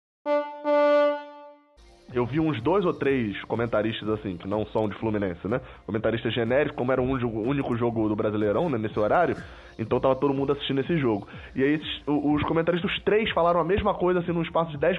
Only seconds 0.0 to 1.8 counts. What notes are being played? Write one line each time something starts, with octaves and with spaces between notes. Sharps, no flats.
D4
D4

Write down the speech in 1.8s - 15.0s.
Eu vi uns dois ou três comentaristas assim, que não são de Fluminense, né? Comentaristas genéricos, como era o um único jogo do Brasileirão, né, nesse horário, então tava todo mundo assistindo esse jogo. E aí os comentaristas, os três, falaram a mesma coisa assim num espaço de 10